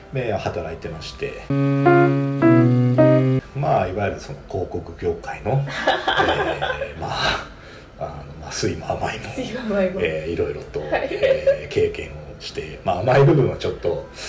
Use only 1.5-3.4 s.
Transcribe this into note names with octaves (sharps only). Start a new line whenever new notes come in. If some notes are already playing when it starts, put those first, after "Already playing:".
Already playing: C#3
F4
B2 E4
C3 D#4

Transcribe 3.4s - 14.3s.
まあ、いわゆるその広告業界の、えーまああのまあ酸いも甘いも、えーいろいろと、はい。えー経験をして、まあ、甘い部分はちょっと